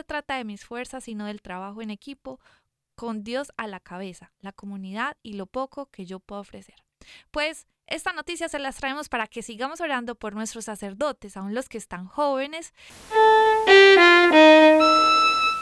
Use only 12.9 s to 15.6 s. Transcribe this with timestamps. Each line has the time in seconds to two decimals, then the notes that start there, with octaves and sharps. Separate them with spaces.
13.12 A4
13.67 G4
13.98 F4
14.32 D#4
14.81 E6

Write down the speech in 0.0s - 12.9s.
trata de mis fuerzas, sino del trabajo en equipo con Dios a la cabeza, la comunidad y lo poco que yo puedo ofrecer. Pues esta noticia se las traemos para que sigamos orando por nuestros sacerdotes, aun los que están jóvenes,